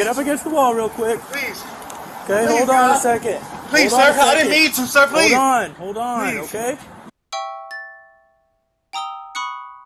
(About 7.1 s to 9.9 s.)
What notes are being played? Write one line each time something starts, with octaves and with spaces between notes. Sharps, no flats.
E5 G5 C#6 E6
A6
G5 A#5 D#6 E6 G7
B5 C#6 D#6 F#6 C#7